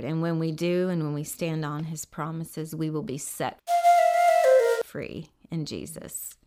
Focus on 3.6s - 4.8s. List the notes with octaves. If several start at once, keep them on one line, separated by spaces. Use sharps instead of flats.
F5
F5
E5
F5
E5
C5
A#4